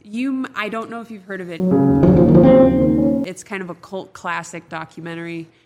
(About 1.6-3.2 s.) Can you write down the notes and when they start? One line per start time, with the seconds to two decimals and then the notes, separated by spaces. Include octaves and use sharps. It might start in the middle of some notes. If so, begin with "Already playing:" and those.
Already playing: F#3
1.71 C#3
1.89 D#2
2.03 F3
2.06 D#2 F#3
2.16 F3
2.24 D#3 F#3
2.35 F3
2.43 C#3 C4
2.62 D#2
2.79 D#3
2.98 C#4